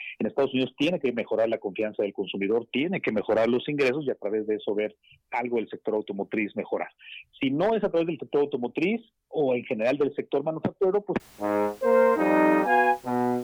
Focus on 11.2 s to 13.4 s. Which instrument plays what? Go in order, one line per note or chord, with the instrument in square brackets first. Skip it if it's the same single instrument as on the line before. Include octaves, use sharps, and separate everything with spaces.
[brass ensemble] G#2
A#3 A#4 C5
F2 G3 D#4
B3 F#4 B4 F5 G#5
B2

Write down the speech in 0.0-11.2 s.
En Estados Unidos tiene que mejorar la confianza del consumidor, tiene que mejorar los ingresos y a través de eso ver algo del sector automotriz mejorar. Si no es a través del sector automotriz, o en general del sector manufacturero, pues